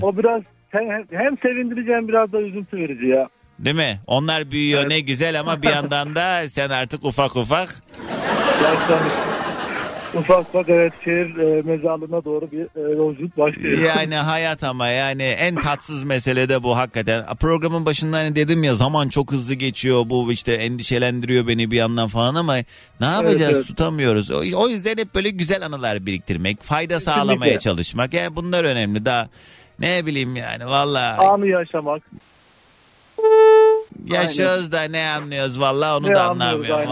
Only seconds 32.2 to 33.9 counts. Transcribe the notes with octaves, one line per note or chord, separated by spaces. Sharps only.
A4